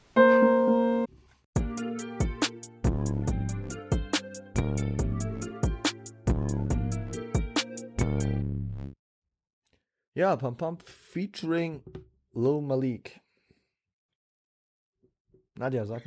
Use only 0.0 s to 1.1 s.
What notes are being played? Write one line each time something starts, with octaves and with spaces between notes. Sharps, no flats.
A#3 C5
A#3
A#3